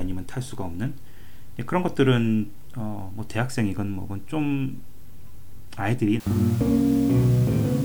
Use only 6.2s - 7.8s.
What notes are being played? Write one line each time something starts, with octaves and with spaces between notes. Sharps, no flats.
G2 A#2
C2 A#3 C#4
D1 B1 B2
D#2 A2 C3
C#3 B3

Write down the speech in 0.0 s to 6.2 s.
아니면 탈 수가 없는 예, 그런 것들은 어, 뭐 대학생이건 뭐좀 아이들이